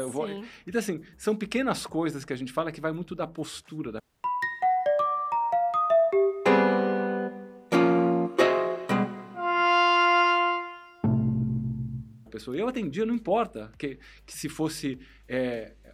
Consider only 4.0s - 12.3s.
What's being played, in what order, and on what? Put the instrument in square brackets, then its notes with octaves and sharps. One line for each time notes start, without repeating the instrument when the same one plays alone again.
[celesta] B5
A#6
F#5
D5
D6
A#5
F5
D#6
E5
G4
[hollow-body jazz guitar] G3 B3 C4 G#4
F3 A#3 C#4 F4
F#4 G#4 C5 D#5 E5
B2 G3 G#3
[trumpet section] F4 F5
[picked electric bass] B1 A2 C3 A3